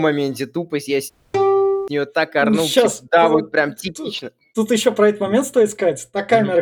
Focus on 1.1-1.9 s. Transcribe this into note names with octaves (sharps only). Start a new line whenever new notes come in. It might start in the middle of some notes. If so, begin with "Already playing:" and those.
G4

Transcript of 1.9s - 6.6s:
нее так ну, орнул. Сейчас, да, вот прям типично. Тут, тут еще про этот момент стоит сказать. Та камера,